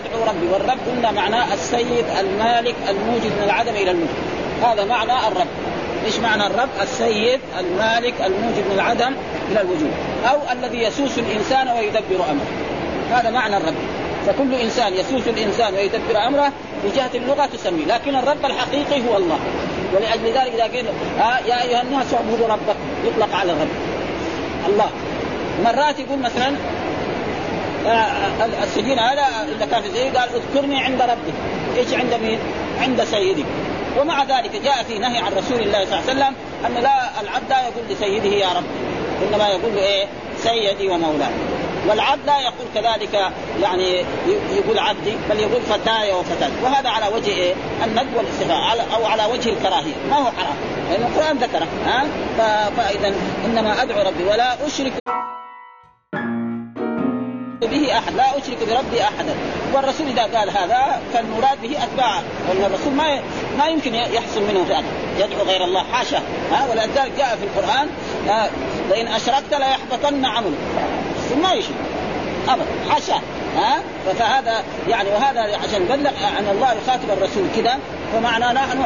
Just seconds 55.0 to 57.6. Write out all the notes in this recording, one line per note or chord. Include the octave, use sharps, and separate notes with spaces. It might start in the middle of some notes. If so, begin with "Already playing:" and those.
B4 F#5 A#5 B5 C#6 E6
A#1 A#2 G#5 G#6
A#3 D#4 F#4 A4 A#4
B2 F#3 A3 C4 C#4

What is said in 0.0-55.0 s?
أدعو ربي والرب قلنا معناه السيد المالك الموجد من العدم إلى الموجود هذا معنى الرب. إيش معنى الرب؟ السيد المالك الموجد من العدم إلى الوجود أو الذي يسوس الإنسان ويدبر أمره. هذا معنى الرب. فكل إنسان يسوس الإنسان ويدبر أمره بجهة اللغة تسميه لكن الرب الحقيقي هو الله. ولأجل ذلك إذا قيل آه يا أيها الناس اعبدوا ربكم يطلق على الرب. الله. مرات يقول مثلا آه السجين هذا إذا كان في زي قال اذكرني عند ربك إيش عند مين؟ عند سيدك ومع ذلك جاء في نهي عن رسول الله صلى الله عليه وسلم أن لا العبد لا يقول لسيده يا رب. إنما يقول له إيه؟ سيدي ومولاي. والعبد لا يقول كذلك يعني يقول عبدي بل يقول فتاي وفتاة. وهذا على وجه إيه؟ الندب والاستغاء أو على وجه الكراهية. ما هو حرام؟ لأن القرآن ذكره ها؟ فإذا إنما أدعو ربي ولا أشرك